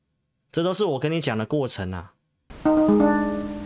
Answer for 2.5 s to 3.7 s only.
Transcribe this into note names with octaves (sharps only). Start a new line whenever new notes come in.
D#4
D#4
G#3
D4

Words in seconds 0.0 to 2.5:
这都是我跟你讲的过程啊。